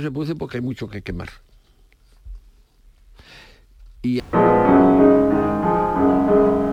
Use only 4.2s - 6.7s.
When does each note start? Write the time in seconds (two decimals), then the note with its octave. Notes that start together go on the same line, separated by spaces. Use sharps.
4.33 A#2 F3 G#3 B3
4.65 F#2 C#3 F#3 C#4
4.98 C#3 G#3 D#4
5.30 G#2 D#3 G#3
5.62 F3 G#3 D#4 G#4
5.95 F#2 C#3 G#3
6.28 F#2 C#3 G#3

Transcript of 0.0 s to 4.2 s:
se produce porque hay mucho que quemar. Y